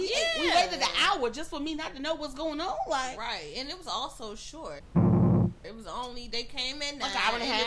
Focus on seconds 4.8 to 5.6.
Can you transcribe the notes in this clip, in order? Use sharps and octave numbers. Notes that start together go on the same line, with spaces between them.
B1 G#2 F3